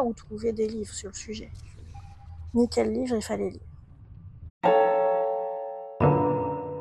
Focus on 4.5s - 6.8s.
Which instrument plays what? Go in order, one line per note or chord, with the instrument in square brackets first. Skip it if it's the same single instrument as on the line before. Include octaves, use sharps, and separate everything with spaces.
[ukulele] A4 C#5 A5 [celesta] F5 G5 A#5
[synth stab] F#2 A#2 D3 [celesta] B4 A#5 B5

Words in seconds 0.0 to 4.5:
où trouver des livres sur le sujet, ni quel livre il fallait lire.